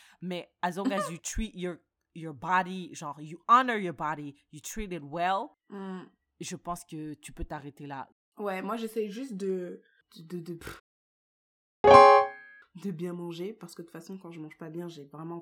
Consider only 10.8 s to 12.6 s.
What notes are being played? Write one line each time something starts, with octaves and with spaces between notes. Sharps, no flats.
G#4 C#5 G5 C6